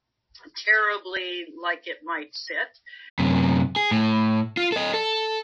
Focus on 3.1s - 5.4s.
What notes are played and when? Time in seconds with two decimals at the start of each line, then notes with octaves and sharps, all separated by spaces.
3.19 F#2 C3
3.76 G#4
3.91 A2
4.57 F4
4.72 A4 D#5
4.94 A4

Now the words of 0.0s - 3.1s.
terribly like it might sit.